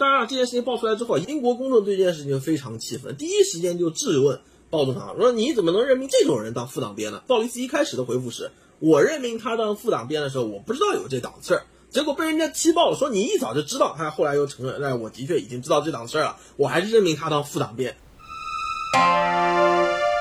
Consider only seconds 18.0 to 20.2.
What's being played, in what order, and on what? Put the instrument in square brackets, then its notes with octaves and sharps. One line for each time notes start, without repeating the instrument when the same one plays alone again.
[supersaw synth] D#6 E6
[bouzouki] F3 C4 [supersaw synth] D5 F5